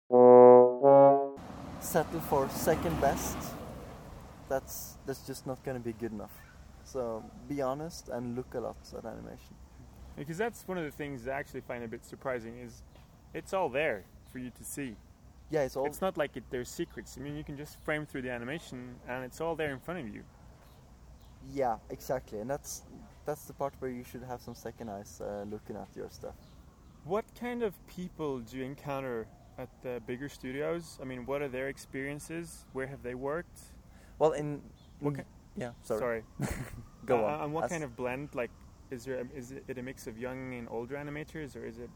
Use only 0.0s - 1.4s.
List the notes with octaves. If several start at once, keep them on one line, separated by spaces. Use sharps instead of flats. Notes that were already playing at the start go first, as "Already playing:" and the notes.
B2
C#3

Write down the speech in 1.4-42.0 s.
settle for second best, that's that's just not going to be good enough. So be honest and look a lot at animation. because that's one of the things I actually find a bit surprising is it's all there for you to see. Yeah, it's all It's not like it, there's secrets. I mean, you can just frame through the animation, and it's all there in front of you. yeah, exactly, and that's that's the part where you should have some second eyes uh, looking at your stuff. What kind of people do you encounter at the bigger studios? I mean, what are their experiences? Where have they worked? Well, in, What in yeah, sorry, Go go uh, on. And what As- kind of blend? Like, is there a, is it a mix of young and older animators, or is it